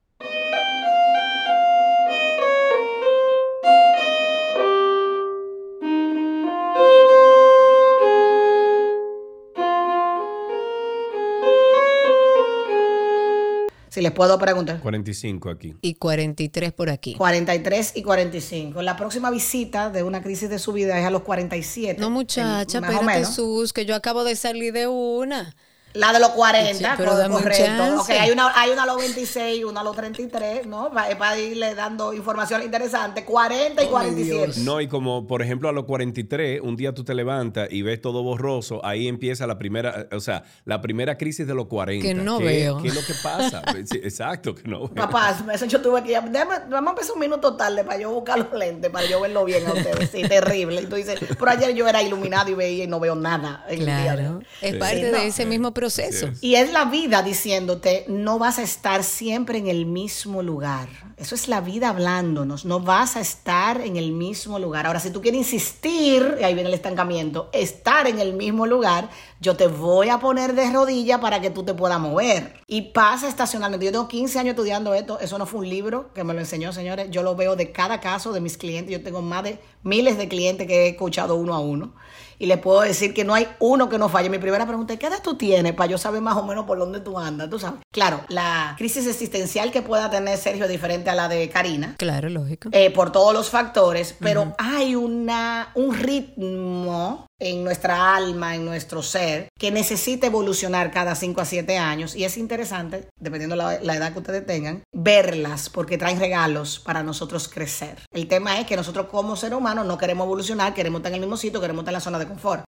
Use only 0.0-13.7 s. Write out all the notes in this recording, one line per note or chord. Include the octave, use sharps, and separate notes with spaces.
D#5
G5
F5
G5
F5
D#5
C#5
A#4
C5
F5
D#5
G4
D#4
D#4
F4
C5
C5
G#4
F4
F4
G#4
A#4
G#4
C5
C#5
C5
A#4
G#4